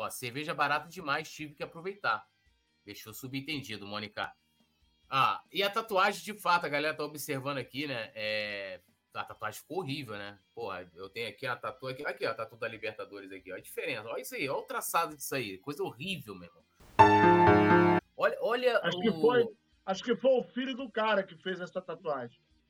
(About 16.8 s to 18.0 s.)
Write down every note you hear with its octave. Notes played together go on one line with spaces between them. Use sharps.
G#2 A5
F3
G#2
F3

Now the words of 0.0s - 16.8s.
Ó, cerveja barata demais, tive que aproveitar. Deixou subentendido, Mônica. Ah, e a tatuagem, de fato, a galera tá observando aqui, né? É... A tatuagem ficou horrível, né? Porra, eu tenho aqui a tatuagem. Aqui, aqui, ó, a tatu da Libertadores aqui, ó. A diferença. Olha isso aí, olha o traçado disso aí. Coisa horrível, meu irmão.